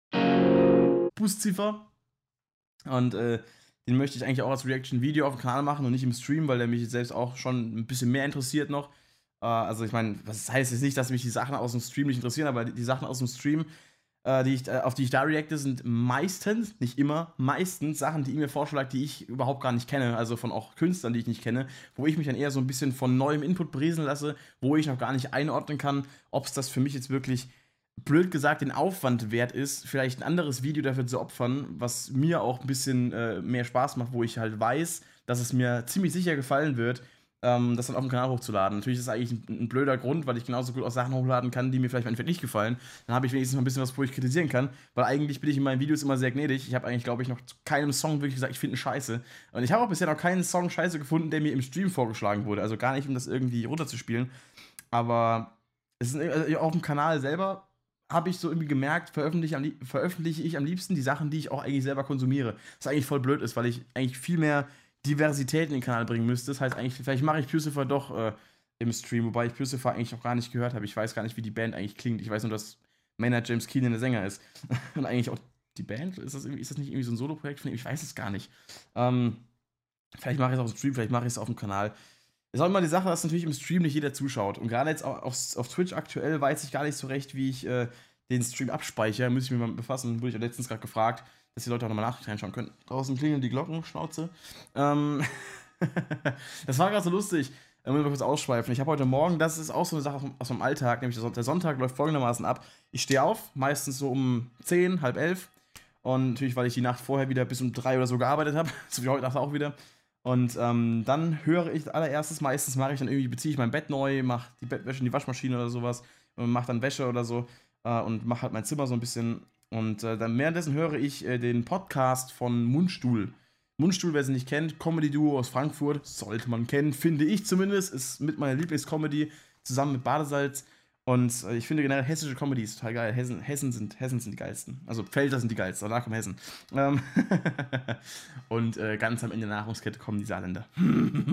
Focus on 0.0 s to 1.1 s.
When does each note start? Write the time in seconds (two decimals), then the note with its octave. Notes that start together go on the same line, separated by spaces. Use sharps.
0.13 C#3 F#3 A#3 D#4 F#4
0.24 F4
0.36 C5
0.47 A#4
0.58 G#4